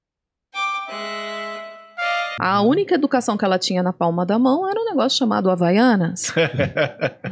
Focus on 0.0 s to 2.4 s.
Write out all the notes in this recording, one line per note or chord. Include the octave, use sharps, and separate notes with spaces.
G5 D6
G#3 E5 F#6
D5 D#5 F5